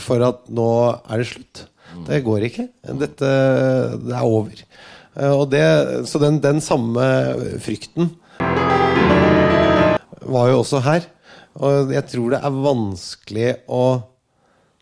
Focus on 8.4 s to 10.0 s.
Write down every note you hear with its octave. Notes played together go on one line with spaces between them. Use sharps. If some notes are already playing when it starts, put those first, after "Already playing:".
Already playing: F1 F2 C3 E3
G#4
G4
G4
F1 D#2 C#3 F#3 A3 F4
D4
D#4
D#4
E4
D#4
A#2 F3 D4